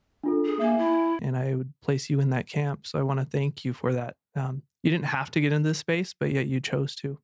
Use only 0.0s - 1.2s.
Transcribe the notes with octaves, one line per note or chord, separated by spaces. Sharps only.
D4 F4 A4
G#4
A#3 E5 G#5
E4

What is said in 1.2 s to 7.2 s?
and i would place you in that camp so i want to thank you for that um, you didn't have to get into this space but yet you chose to